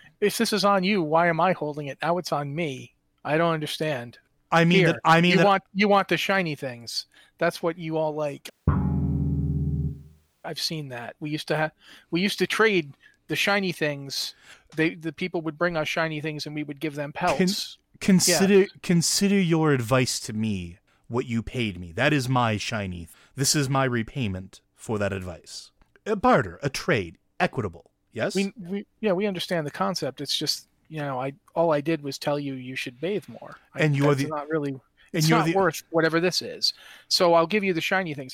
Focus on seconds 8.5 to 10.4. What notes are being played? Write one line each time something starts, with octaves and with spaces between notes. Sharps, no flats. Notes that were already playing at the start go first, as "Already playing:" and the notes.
D#2 C#3 F#3 G3